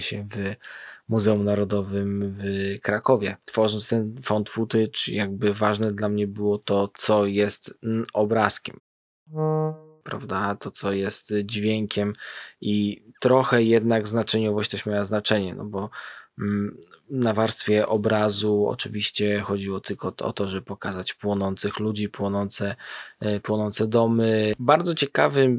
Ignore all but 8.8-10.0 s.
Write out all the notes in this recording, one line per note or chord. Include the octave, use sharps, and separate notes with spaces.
D#3